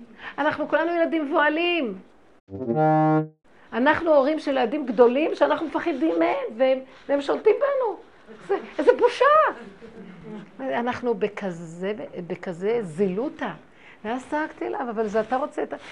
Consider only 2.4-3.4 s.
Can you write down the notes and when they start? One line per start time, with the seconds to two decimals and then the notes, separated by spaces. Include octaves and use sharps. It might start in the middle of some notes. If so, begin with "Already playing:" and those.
2.50 G2
2.58 C3
2.65 A#2
2.72 D#3